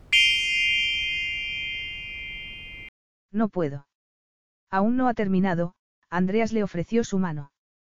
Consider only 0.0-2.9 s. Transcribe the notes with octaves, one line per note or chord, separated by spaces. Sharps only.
C7 D7 D#7 F7 G7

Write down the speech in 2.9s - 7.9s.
No puedo. Aún no ha terminado, Andreas le ofreció su mano.